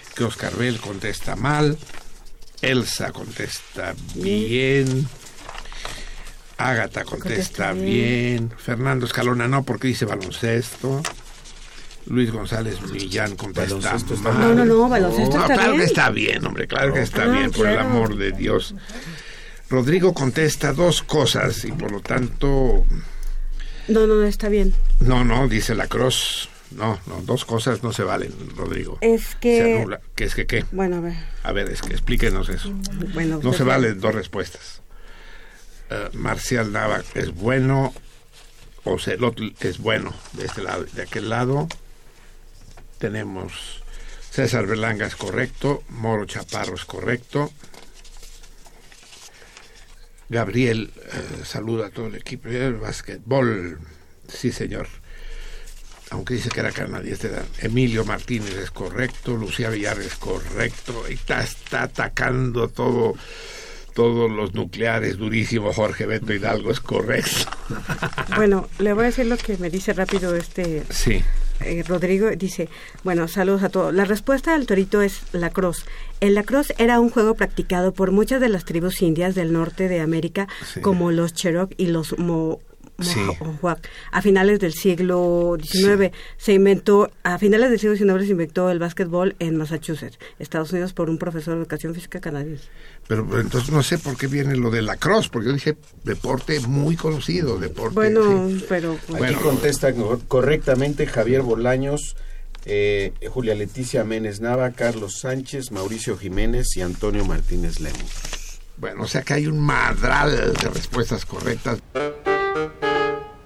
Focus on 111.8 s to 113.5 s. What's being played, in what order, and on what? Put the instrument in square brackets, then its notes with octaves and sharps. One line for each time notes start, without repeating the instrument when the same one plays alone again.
[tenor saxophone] C3
D3
[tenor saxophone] D3 [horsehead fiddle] G4
[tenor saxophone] D#3
[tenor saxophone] D3 [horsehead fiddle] G#4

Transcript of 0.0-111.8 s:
que Oscar Bell contesta mal, Elsa contesta bien, Ágata contesta Contesta bien, Fernando Escalona no porque dice baloncesto, Luis González Millán contesta mal. No, no, no, baloncesto está claro bien. que está bien, hombre, claro que está Ah, bien, por el amor de Dios. Rodrigo contesta dos cosas y por lo tanto No, no, no, está bien. no, no, dice la Cruz. No, no, dos cosas no se valen, Rodrigo. Es que- Se anula. ¿Qué es que qué? Bueno, a ver. A ver, es que explíquenos eso. Bueno, no se valen dos respuestas. Eh, Marcial Nava es bueno o Celot es bueno de este lado. De aquel lado tenemos César Berlanga es correcto, Moro Chaparro es correcto. Gabriel eh, saluda a todo el equipo del básquetbol. Sí, señor. Aunque dice que era canadiense. Emilio Martínez es correcto, Lucía Villar es correcto. Y está, está atacando todo, todos los nucleares durísimo. Jorge Beto Hidalgo es correcto. Bueno, le voy a decir lo que me dice rápido este Sí. eh, Rodrigo. Dice, bueno, saludos a todos. La respuesta al torito es lacrosse. El lacrosse era un juego practicado por muchas de las tribus indias del norte de América, Sí. como los Cherokee y los Mo Sí. Mohawk. A finales del siglo XIX se inventó, a finales del siglo XIX se inventó el básquetbol en Massachusetts, Estados Unidos, por un profesor de educación física canadiense. Pero, pero entonces no sé por qué viene lo de la cross, porque yo dije deporte muy conocido, deporte. Bueno, sí. pero Aquí Bueno. contesta co- correctamente Javier Bolaños, eh, Julia Leticia Méndez Nava, Carlos Sánchez, Mauricio Jiménez y Antonio Martínez Lemos. Bueno, o sea que hay un madral de respuestas correctas.